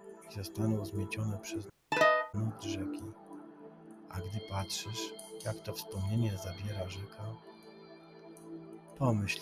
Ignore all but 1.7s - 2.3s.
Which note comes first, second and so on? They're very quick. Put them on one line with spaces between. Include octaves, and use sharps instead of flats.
A5 B4 D#5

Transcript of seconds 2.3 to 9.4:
nut rzeki. A gdy patrzysz, jak to wspomnienie zabiera rzeka, pomyśl